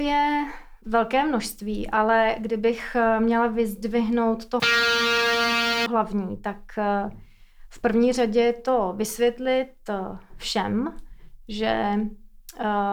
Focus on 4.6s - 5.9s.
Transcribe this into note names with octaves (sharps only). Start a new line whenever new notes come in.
A#3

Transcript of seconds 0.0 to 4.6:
je velké množství, ale kdybych měla vyzdvihnout to